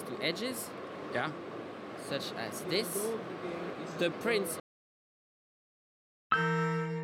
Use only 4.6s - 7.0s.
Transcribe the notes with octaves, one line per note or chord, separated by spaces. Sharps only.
E3 A#4 E6 G6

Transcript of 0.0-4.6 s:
to edges, Yeah. such as this. The prince